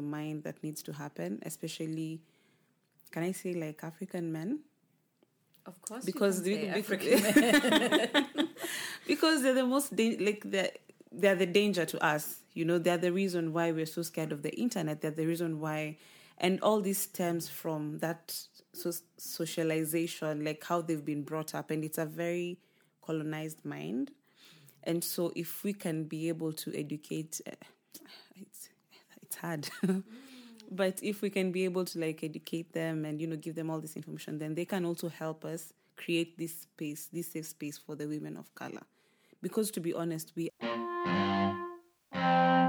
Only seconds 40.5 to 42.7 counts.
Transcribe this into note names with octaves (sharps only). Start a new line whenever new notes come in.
A#2 F4
F2
G2
F2 C4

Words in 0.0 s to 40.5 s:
mind that needs to happen especially can i say like african men Of course, because we- can say we- African because they're the most da- like they're, they're the danger to us. You know they're the reason why we're so scared of the internet. They're the reason why and all this stems from that so- socialization like how they've been brought up and it's a very colonized mind. And so if we can be able to educate uh, it's it's hard but if we can be able to like educate them and you know give them all this information then they can also help us create this space this safe space for the women of color. Because to be honest we